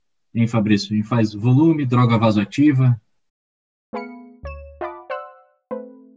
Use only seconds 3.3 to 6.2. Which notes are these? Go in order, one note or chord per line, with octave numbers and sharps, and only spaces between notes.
A3 B3 G#4 F5 B5 C#7
D2 C#5 E7
F4 D#5 F#5 A5 B5 D6
C5 D5 F#5 C6 E6 F#6
A3 C4 B4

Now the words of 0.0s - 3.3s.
hein, Fabrício? A gente faz volume, droga vasoativa,